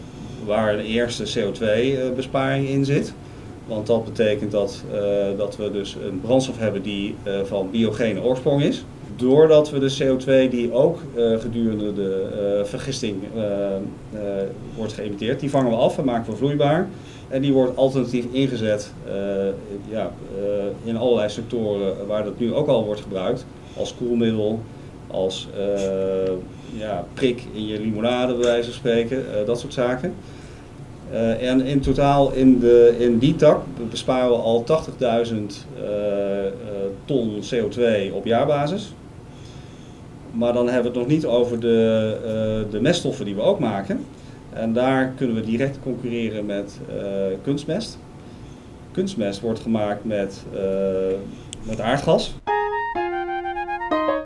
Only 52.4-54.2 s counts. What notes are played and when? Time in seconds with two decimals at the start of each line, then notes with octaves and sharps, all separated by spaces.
52.47 G#4 G#5 A#5
52.71 A#5
52.95 F4 F5 G#5
53.11 G5
53.27 G5
53.43 G5
53.55 G#5
53.67 G#5
53.80 A#5
53.91 D#4 D#5 C6
54.08 C#5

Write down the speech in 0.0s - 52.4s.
Waar de eerste CO2-besparing in zit. Want dat betekent dat, dat we dus een brandstof hebben die van biogene oorsprong is doordat we de CO2 die ook gedurende de vergisting wordt geëmiteerd, die vangen we af en maken we vloeibaar. En die wordt alternatief ingezet ja, in allerlei sectoren waar dat nu ook al wordt gebruikt. Als koelmiddel, als ja, prik in je limonade bij wijze van spreken, dat soort zaken. en in totaal in, de, in die tak besparen we al 80.000 ton CO2 op jaarbasis. Maar dan hebben we het nog niet over de, uh, de meststoffen die we ook maken. En daar kunnen we direct concurreren met uh, kunstmest. Kunstmest wordt gemaakt met, uh, met aardgas.